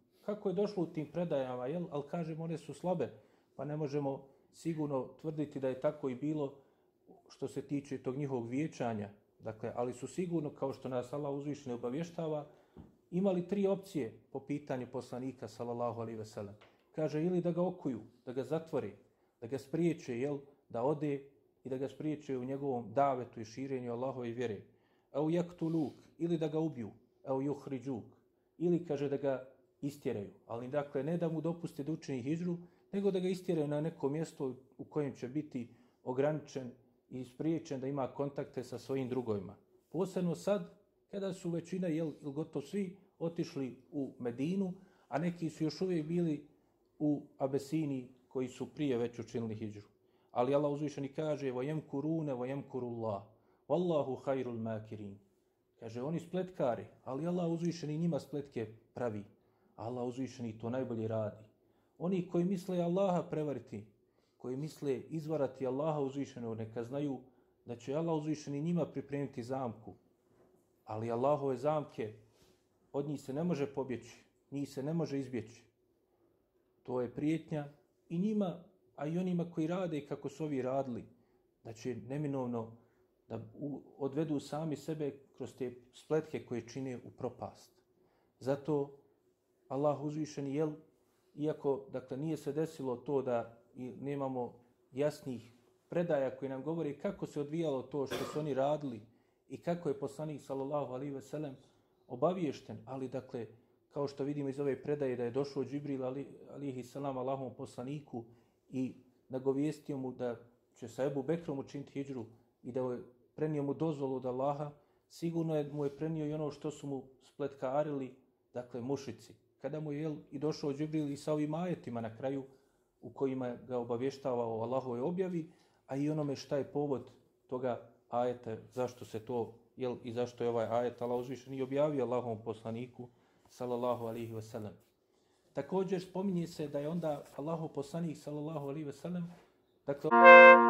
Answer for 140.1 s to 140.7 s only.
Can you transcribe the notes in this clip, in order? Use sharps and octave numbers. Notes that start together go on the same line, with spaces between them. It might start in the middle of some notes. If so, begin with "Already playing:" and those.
Already playing: A#3 F4
C5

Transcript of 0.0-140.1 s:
kako je došlo u tim predajama, jel? ali kažemo one su slabe, pa ne možemo sigurno tvrditi da je tako i bilo što se tiče tog njihovog vječanja. Dakle, ali su sigurno, kao što nas Allah uzvišeni obavještava, imali tri opcije po pitanju poslanika, sallallahu alaihi ve sellem kaže ili da ga okuju, da ga zatvore, da ga spriječe, jel, da ode i da ga spriječe u njegovom davetu i širenju Allahove vjere. Au jaktu luk, ili da ga ubiju, au juhriđuk, ili kaže da ga istjeraju. Ali dakle, ne da mu dopuste da učini hijđru, nego da ga istjeraju na neko mjesto u kojem će biti ograničen i spriječen da ima kontakte sa svojim drugovima. Posebno sad, kada su većina, jel, ili gotovo svi, otišli u Medinu, a neki su još uvijek bili u Abesini koji su prije već učinili hijđru. Ali Allah uzvišeni kaže vajem kurune, vajem kurullah. Wallahu hajrul makirin. Kaže, oni spletkari, ali Allah uzvišeni njima spletke pravi. Allah uzvišeni to najbolje radi. Oni koji misle Allaha prevariti, koji misle izvarati Allaha uzvišenog, neka znaju da će Allah uzvišeni njima pripremiti zamku. Ali Allahove zamke, od njih se ne može pobjeći, njih se ne može izbjeći to je prijetnja i njima, a i onima koji rade kako su ovi radili, da će neminovno da odvedu sami sebe kroz te spletke koje čine u propast. Zato Allah uzvišeni jel, iako dakle, nije se desilo to da i nemamo jasnih predaja koji nam govori kako se odvijalo to što su oni radili i kako je poslanik sallallahu alaihi ve sellem obaviješten, ali dakle, kao što vidimo iz ove predaje da je došao Džibril ali, alihi salam Allahom poslaniku i nagovijestio mu da će sa Ebu Bekrom učiniti hijđru i da je prenio mu dozvolu od Allaha, sigurno je mu je prenio i ono što su mu spletkarili, dakle mušici. Kada mu je jel, i došao Džibril i sa ovim ajetima na kraju u kojima ga obavještava o Allahove objavi, a i onome šta je povod toga ajeta, zašto se to, jel, i zašto je ovaj ajet Allah uzvišen i objavio Allahovom poslaniku, sallallahu alihi wasallam. Također spominje se da je onda Allahov poslanik sallallahu alihi wasallam dakle